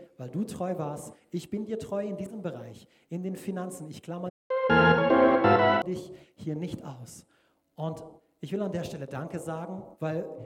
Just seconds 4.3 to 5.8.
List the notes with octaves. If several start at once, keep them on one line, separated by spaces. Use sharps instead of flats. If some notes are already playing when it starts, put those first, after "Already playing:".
C5
E2 A#3 A4 C5 G#5 F6
C#5
C4 E4 G4 C5 C#5
G#2 F#4 B4 F5 A5 E6
E5 F#5 B5